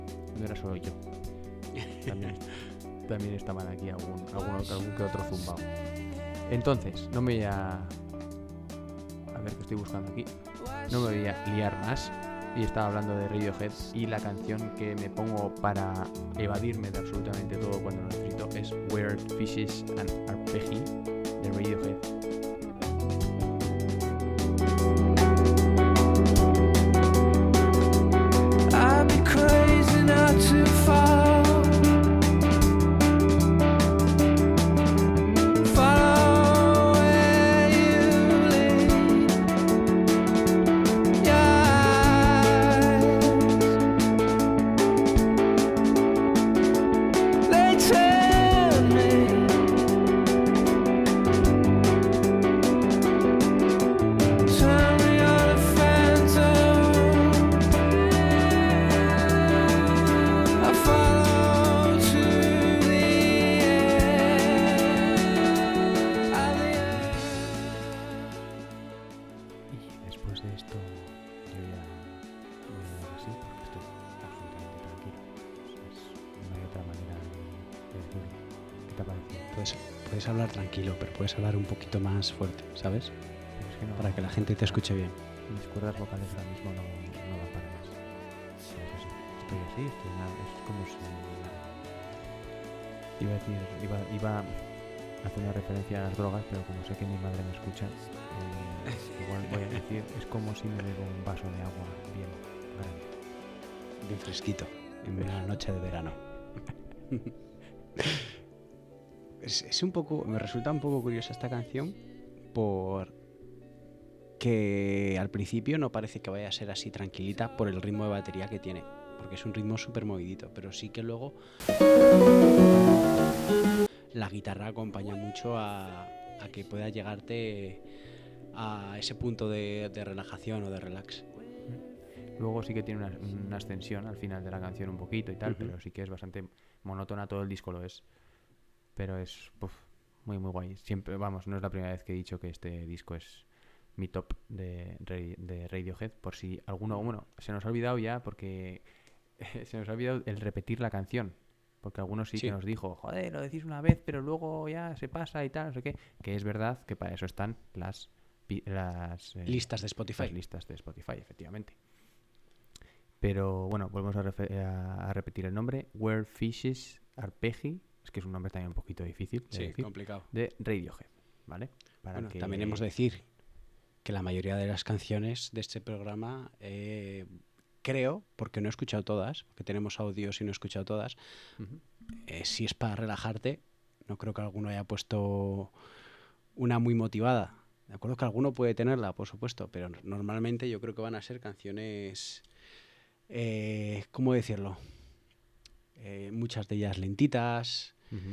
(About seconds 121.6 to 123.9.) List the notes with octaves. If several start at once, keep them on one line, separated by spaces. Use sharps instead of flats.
D#5
D#4 C#5
B3
C#5
F#3
B4
B3
E4 A#4
F#3
A#2
E4
D#2
D#2
D#2
G#3
G#3 G#4